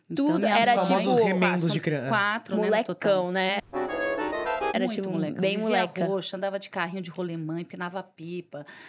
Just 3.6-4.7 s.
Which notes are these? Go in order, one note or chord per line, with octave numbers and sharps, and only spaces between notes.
C#3 G3 C4 D4 F#4
G#2 E3 G#4 C#5
C#3 G3 D4 D#4 F#4 A4
D#3 A3 F4 D#5
B4 C5 E5 F5 G5 A5
C2 C4 G4 G#4 A#4 G#5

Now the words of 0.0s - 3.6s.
Então, Tudo minha era mãe- Os famosos tipo... remendos de criança. Quatro, né, Molecão, total. né?